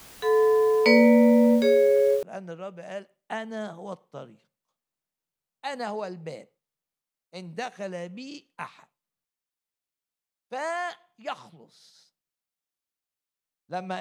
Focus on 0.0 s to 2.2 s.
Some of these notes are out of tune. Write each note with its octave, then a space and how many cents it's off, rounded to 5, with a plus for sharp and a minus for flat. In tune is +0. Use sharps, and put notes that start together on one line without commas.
A4 -20 F#5 -45 B5 +45
A#3 +0 B4 +0 D5 +0
G#4 +0 C#5 -5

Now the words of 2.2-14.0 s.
لأن الرب قال أنا هو الطريق. أنا هو الباب. إن دخل بي أحد. فيخلص. لما